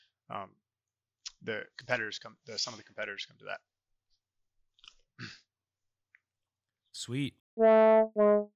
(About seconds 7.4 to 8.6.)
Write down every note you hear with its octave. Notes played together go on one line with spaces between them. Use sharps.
A3
G#3